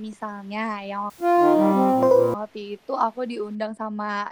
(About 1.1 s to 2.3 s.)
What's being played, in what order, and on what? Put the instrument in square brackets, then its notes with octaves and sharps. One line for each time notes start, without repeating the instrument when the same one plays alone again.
[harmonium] F4
D#3
G3
C4
A#2
[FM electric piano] C5
[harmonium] A#2 [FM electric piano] B4